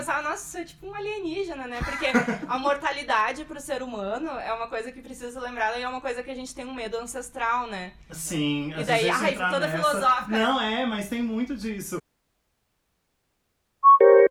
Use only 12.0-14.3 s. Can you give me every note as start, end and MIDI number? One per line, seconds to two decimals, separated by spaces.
13.84 13.95 85
14.00 14.26 67
14.00 14.26 70
14.00 14.21 72
14.00 14.26 73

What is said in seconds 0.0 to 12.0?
pensava, nossa, isso é tipo um alienígena, né? Porque a mortalidade pro ser humano é uma coisa que precisa lembrar e é uma coisa que a gente tem um medo ancestral, né? Sim, E daí, ai, entrar toda nessa- filosófica. Não, é, mas tem muito disso.